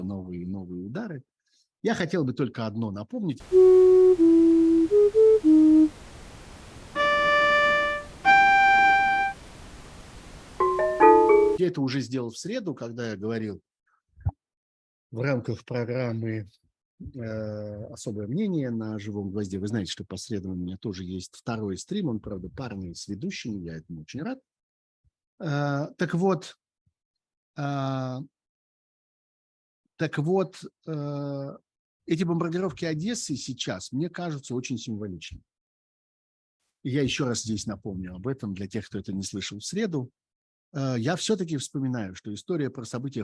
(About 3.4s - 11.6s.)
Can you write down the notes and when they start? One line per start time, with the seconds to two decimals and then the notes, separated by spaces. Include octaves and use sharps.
3.52 F#4
4.18 E4
4.91 G#4
5.14 A4
5.44 D#4
6.98 D5
8.26 G5
10.60 F#4
10.79 D#5
11.00 D#4 F4 A4
11.29 G#4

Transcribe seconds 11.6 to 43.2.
Я это уже сделал в среду, когда я говорил в рамках программы э, «Особое мнение» на «Живом гвозде». Вы знаете, что по средам у меня тоже есть второй стрим. Он, правда, парный с ведущим. Я этому очень рад. Э, так вот, э, так вот, эти бомбардировки Одессы сейчас, мне кажутся, очень символичными. Я еще раз здесь напомню об этом для тех, кто это не слышал в среду. Э, я все-таки вспоминаю, что история про события